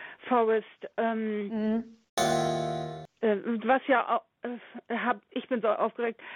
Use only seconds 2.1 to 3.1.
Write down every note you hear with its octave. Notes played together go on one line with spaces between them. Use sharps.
D#2 A2 F4 F#5 G5